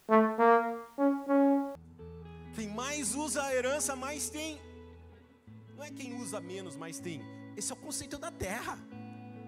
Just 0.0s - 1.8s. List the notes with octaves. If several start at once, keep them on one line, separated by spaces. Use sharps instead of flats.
A3
A#3
C#4
C#4